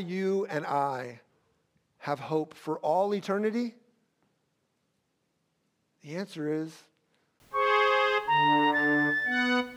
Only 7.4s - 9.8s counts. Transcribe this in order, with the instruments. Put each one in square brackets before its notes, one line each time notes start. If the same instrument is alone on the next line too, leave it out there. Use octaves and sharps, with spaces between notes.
[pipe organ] G#4 C5 [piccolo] C#6
[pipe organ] D3 [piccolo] A#5
[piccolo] A6
[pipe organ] B3 F#5